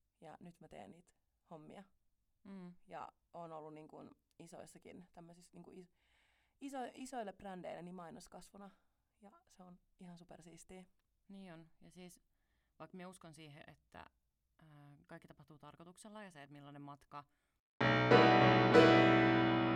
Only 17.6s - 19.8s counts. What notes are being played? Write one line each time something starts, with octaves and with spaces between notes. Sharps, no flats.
B1
B2 G3 E4 B4
B1
B2 G3 E4 B4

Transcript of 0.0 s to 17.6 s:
Ja nyt mä teen niitä hommia. Mm. Ja on ollut niin kuin isoissakin tämmöisissä niin kuin iso, isoille brändeille niin mainoskasvuna. Ja se on ihan supersiistiä. Niin on. Ja siis vaikka mä uskon siihen, että ää, kaikki tapahtuu tarkoituksella ja se, että millainen matka